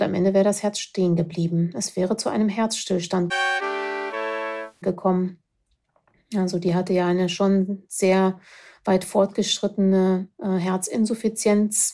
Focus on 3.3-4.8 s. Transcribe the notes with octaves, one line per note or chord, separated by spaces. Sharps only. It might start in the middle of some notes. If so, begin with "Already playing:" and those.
Already playing: F#4 C#5 G5
A3 D4 G4
A3 E4 A4 C#5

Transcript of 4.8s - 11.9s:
gekommen. Also die hatte ja eine schon sehr weit fortgeschrittene äh, Herzinsuffizienz